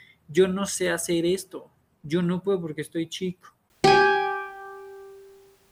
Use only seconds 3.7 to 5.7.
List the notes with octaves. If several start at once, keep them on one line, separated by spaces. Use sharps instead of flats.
G4 G#5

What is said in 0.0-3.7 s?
yo no sé hacer esto, yo no puedo porque estoy chico